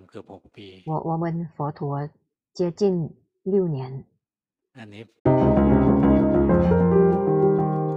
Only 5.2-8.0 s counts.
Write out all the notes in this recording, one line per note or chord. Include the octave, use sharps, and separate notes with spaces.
C3 D#4
C#2
D#4
C#2
C3 C#4
C#2 C#4
C#2 D#4
C#2 D#4
F4
C#2
F2 C5
F2
A#4
F2
G3 G4
G3
D#3
G3
D#3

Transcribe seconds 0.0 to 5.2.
我我们佛陀接近六年。